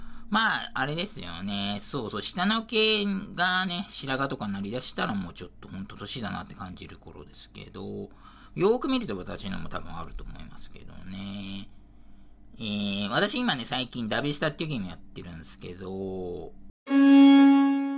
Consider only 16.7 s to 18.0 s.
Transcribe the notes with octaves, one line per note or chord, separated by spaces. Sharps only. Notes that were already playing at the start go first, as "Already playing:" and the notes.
C#4